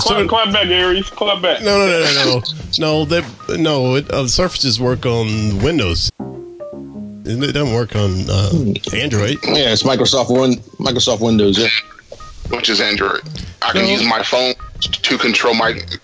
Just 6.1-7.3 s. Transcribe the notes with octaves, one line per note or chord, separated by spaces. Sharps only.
C2
F4
D5
C#2
G#2